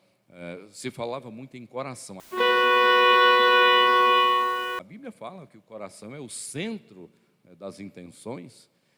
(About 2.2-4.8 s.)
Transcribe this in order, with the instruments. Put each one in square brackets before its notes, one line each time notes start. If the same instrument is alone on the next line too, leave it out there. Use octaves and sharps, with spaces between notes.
[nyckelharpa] F#4 B4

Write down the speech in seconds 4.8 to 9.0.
A Bíblia fala que o coração é o centro é, das intenções.